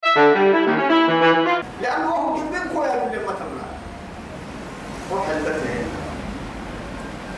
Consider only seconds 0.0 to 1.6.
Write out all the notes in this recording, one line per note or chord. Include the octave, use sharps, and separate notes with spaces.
E5
D3
G3
E4
D#2
C#4
E4
E3
E3
E3
F4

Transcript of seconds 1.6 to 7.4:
لأنه هو كذب كويا من لما تبلا وحلتين